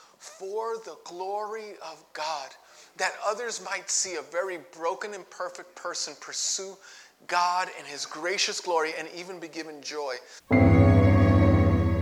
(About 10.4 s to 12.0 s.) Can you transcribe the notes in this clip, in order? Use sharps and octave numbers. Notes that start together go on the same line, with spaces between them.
A1 E2 G2 C4 C#5 C7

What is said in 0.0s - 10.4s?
for the glory of God? That others might see a very broken and perfect person pursue God in His gracious glory and even be given joy